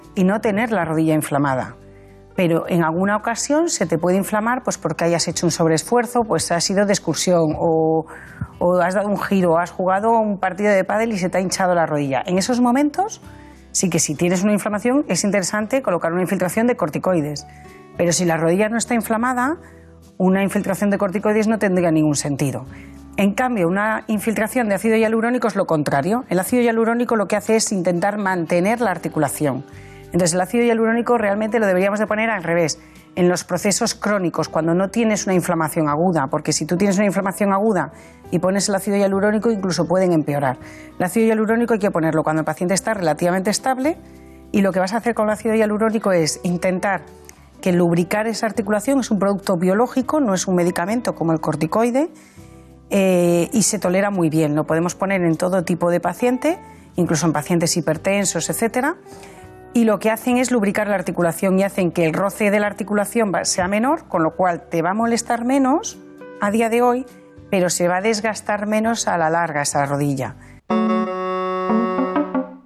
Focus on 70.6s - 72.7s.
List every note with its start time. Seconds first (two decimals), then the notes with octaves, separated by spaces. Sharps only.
70.70 F#3 A3
70.88 F#3
71.06 F#3
71.69 A3
71.79 A#3
71.98 C4
72.16 D4
72.34 C4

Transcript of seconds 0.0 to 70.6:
y no tener la rodilla inflamada. Pero en alguna ocasión se te puede inflamar pues porque hayas hecho un sobreesfuerzo, pues has ido de excursión o, o has dado un giro, has jugado un partido de pádel y se te ha hinchado la rodilla. En esos momentos sí que si tienes una inflamación es interesante colocar una infiltración de corticoides. Pero si la rodilla no está inflamada, una infiltración de corticoides no tendría ningún sentido. En cambio, una infiltración de ácido hialurónico es lo contrario. El ácido hialurónico lo que hace es intentar mantener la articulación. Entonces, el ácido hialurónico realmente lo deberíamos de poner al revés, en los procesos crónicos, cuando no tienes una inflamación aguda, porque si tú tienes una inflamación aguda y pones el ácido hialurónico, incluso pueden empeorar. El ácido hialurónico hay que ponerlo cuando el paciente está relativamente estable y lo que vas a hacer con el ácido hialurónico es intentar que lubricar esa articulación es un producto biológico, no es un medicamento como el corticoide, eh, y se tolera muy bien. Lo podemos poner en todo tipo de paciente, incluso en pacientes hipertensos, etcétera. Y lo que hacen es lubricar la articulación y hacen que el roce de la articulación sea menor, con lo cual te va a molestar menos a día de hoy, pero se va a desgastar menos a la larga esa rodilla.